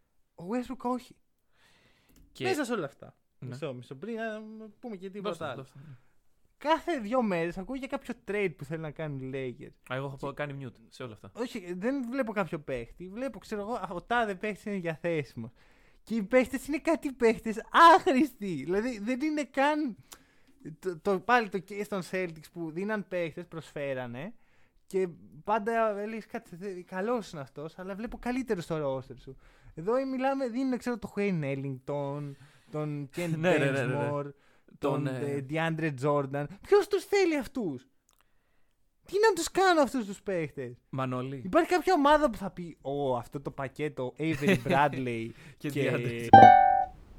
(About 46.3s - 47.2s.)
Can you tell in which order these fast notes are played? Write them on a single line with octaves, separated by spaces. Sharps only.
G5 D5 F#5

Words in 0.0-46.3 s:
Ο Westbrook όχι. Και... Μέσα σε όλα αυτά. Ναι. Μισό, μισό. Πριν να πούμε και τίποτα Δώστε, άλλο. δώστε. Κάθε δύο μέρες ακούω για κάποιο trade που θέλουν να κάνουν οι Lakers. Α, εγώ έχω πω- κάνει mute σε όλα αυτά. Όχι, δεν βλέπω κάποιο παίχτη. Βλέπω, ξέρω εγώ, ο τάδε παίχτης είναι διαθέσιμος. Και οι παίχτες είναι κάτι παίχτες άχρηστοι. Δηλαδή δεν είναι καν. Το, το, πάλι το case των Celtics που δίναν παίχτες, προσφέρανε. Και πάντα έλεγες κάτι. Καλός είναι αυτός, αλλά βλέπω καλύτερο στο roster σου. Εδώ μιλάμε, δίνουν ξέρω το Wayne Ellington, τον Ken Ναι, ναι, ναι, ναι, ναι. Bazemore, Τον, τον ε, ε, DeAndre Jordan. Ποιος τους θέλει αυτούς; Τι να τους κάνω αυτούς τους παίχτες; Μανώλη. Υπάρχει κάποια ομάδα που θα πει Ω, αυτό το πακέτο Avery Bradley Και και DeAndre